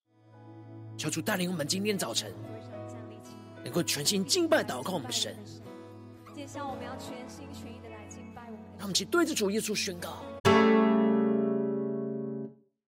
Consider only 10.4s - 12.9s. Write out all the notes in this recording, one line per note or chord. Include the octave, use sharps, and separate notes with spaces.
C#3 G3 A3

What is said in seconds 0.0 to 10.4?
求主带领我们今天早晨能够全心敬拜祷告我们的神。接下来我们要全心全意的来敬拜我们。让我们去对着主耶稣宣告：